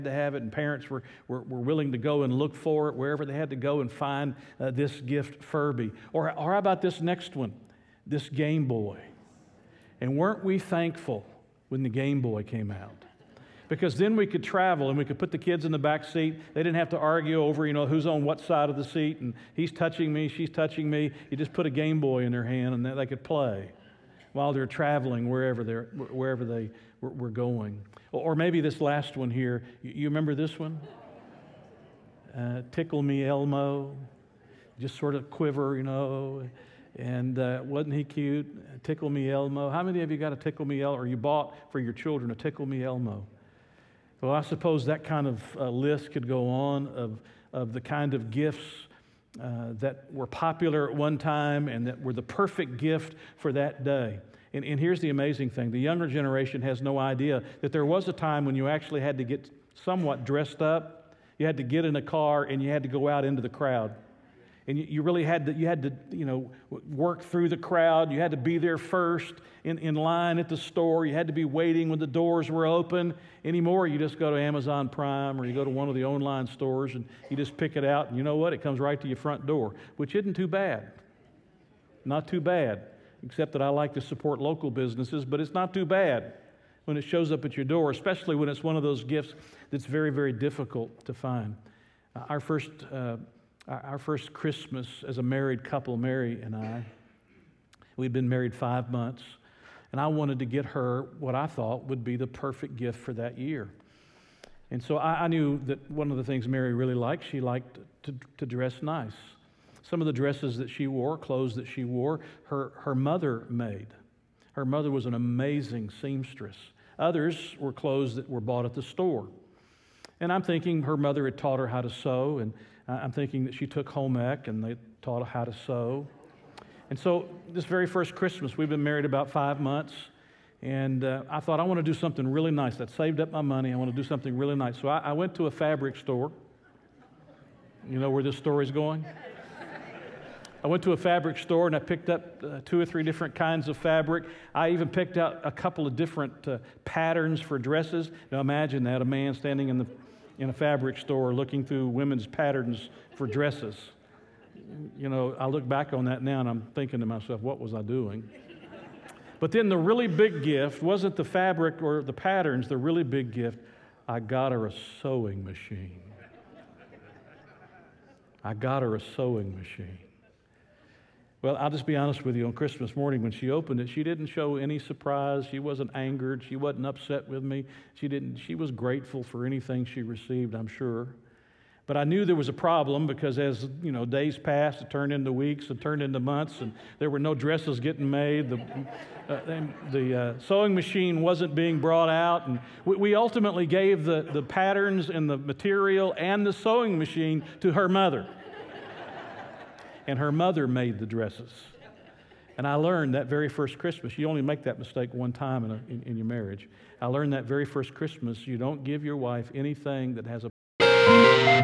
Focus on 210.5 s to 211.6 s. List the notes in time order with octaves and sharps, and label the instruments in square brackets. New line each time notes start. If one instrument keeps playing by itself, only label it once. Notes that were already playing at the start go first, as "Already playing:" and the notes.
[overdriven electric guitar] B1 C5 [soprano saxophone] C#4 [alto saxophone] A#4
[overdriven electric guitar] G#2 A#3 [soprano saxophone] C5
[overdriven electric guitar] B2 G4
[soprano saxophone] F5